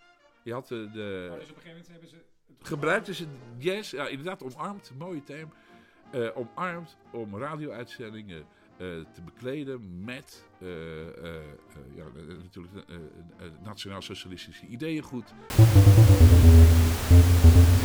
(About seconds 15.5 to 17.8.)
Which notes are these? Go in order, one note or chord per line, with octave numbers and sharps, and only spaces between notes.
A2
G2
G2
A2
G2
E2
F2
E2
F2
E2
F2